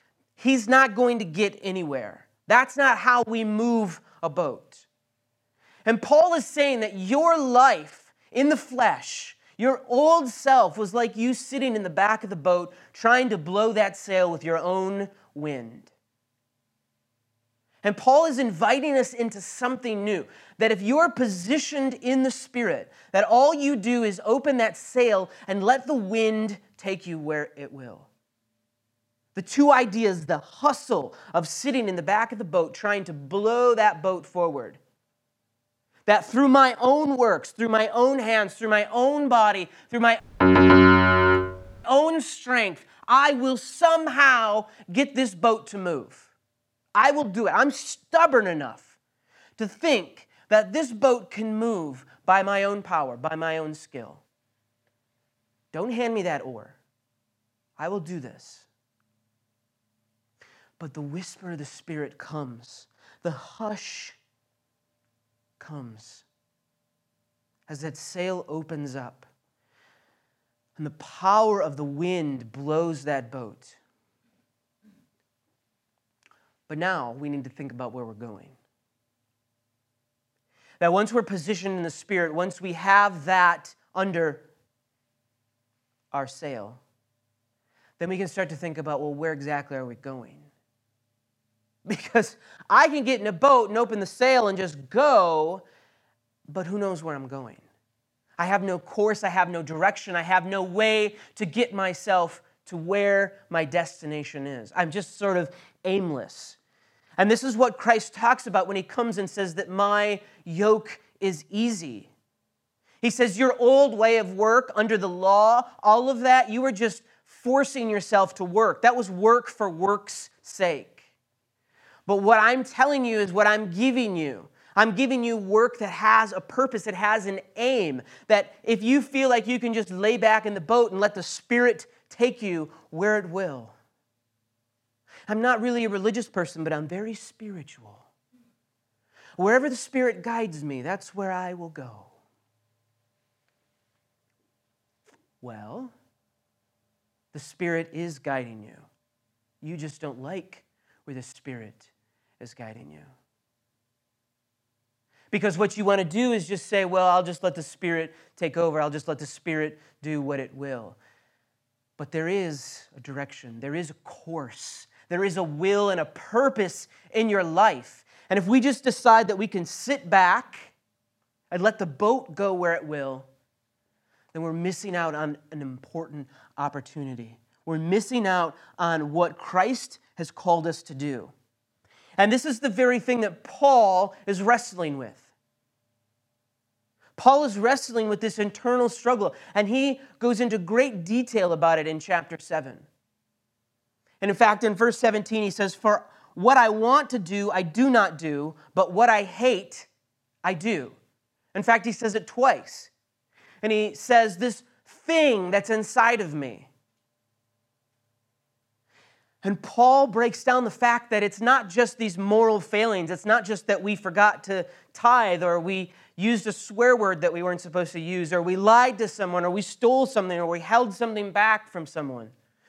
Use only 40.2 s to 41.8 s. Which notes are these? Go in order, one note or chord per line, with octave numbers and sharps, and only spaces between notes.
F#2
F#2
F#2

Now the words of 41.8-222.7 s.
own strength, I will somehow get this boat to move. I will do it. I'm stubborn enough to think that this boat can move by my own power, by my own skill. Don't hand me that oar. I will do this. But the whisper of the Spirit comes, the hush comes as that sail opens up and the power of the wind blows that boat. But now we need to think about where we're going. That once we're positioned in the Spirit, once we have that under our sail, then we can start to think about well, where exactly are we going? Because I can get in a boat and open the sail and just go, but who knows where I'm going? I have no course, I have no direction, I have no way to get myself to where my destination is. I'm just sort of aimless. And this is what Christ talks about when he comes and says that my yoke is easy. He says, Your old way of work under the law, all of that, you were just forcing yourself to work. That was work for work's sake. But what I'm telling you is what I'm giving you. I'm giving you work that has a purpose, it has an aim. That if you feel like you can just lay back in the boat and let the Spirit take you where it will. I'm not really a religious person, but I'm very spiritual. Wherever the Spirit guides me, that's where I will go. Well, the Spirit is guiding you. You just don't like where the Spirit is guiding you. Because what you want to do is just say, well, I'll just let the Spirit take over. I'll just let the Spirit do what it will. But there is a direction, there is a course, there is a will and a purpose in your life. And if we just decide that we can sit back and let the boat go where it will, then we're missing out on an important opportunity. We're missing out on what Christ has called us to do. And this is the very thing that Paul is wrestling with. Paul is wrestling with this internal struggle, and he goes into great detail about it in chapter 7. And in fact, in verse 17, he says, For what I want to do, I do not do, but what I hate, I do. In fact, he says it twice. And he says, This thing that's inside of me. And Paul breaks down the fact that it's not just these moral failings. It's not just that we forgot to tithe or we used a swear word that we weren't supposed to use or we lied to someone or we stole something or we held something back from someone.